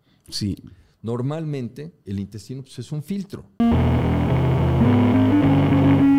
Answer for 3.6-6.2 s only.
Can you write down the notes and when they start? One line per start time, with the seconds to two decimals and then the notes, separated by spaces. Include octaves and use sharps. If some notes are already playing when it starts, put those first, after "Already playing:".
Already playing: A#3
3.71 E2 B2
4.00 E2 B2
4.28 E2 C3
4.57 E2 C3
4.81 A#3
4.85 G#2 B3
5.13 G#2 C4
5.32 D4
5.42 G2 D3 C#4
5.70 G2 D3 C#4
5.84 C#4
5.99 C#4